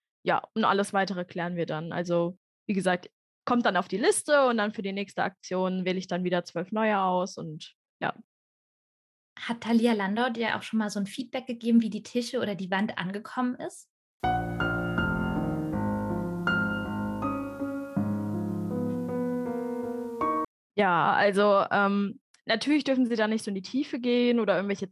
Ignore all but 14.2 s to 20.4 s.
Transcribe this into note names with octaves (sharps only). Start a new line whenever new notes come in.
A#1 F#5
A#1 F6
F1 F6
D#3
G#1
F3
G#1 F6
G#1
C#4 D#6
C#4
G#2
F3
B3
B3
A#3
A#3
D#4 C#6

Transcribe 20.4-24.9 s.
Ja, also ähm, Natürlich dürfen sie da nicht so in die Tiefe gehen oder irgendwelche